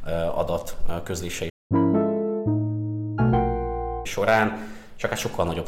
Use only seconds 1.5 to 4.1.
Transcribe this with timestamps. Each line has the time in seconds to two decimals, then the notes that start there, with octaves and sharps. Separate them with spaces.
1.71 G#2 F3 C#4 E4 A#4 B5
1.93 G#3 F4 A4 E5
2.46 A2 D#4
3.18 B1 B2 A3 F#4 G#5 F6
3.32 A#1 F4 A#4 F#5 G5 C6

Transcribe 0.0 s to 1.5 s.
adat közlései